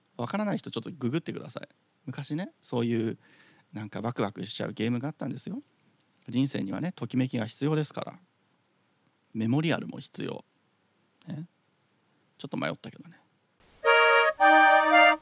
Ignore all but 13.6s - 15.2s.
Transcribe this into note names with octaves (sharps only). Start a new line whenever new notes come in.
A#4 C#5 D#5
D#4 D5 G5
F5